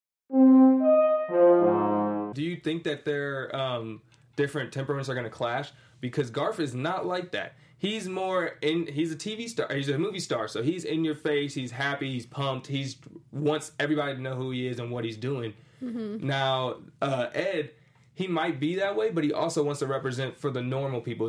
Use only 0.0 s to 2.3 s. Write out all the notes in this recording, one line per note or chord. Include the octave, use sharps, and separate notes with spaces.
C4
D#5
F3
G#2